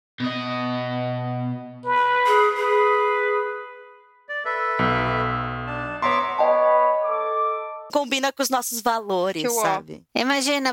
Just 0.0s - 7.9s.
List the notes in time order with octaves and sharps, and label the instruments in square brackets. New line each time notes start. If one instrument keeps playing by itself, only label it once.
[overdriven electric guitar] B2 D#5
[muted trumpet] B4
[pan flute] G#4
[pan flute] G#4 [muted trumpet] B4
[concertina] D5
A4 B4 E5
[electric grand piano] B1
[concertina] D4 A5
[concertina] B3 E5 D6 [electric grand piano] C#5 A#5 C6
[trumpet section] B3 C#5 B5 [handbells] D#5 G5 A5
[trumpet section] A4 D6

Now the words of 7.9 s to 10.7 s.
combina com os nossos valores, Que uó. sabe? Imagina,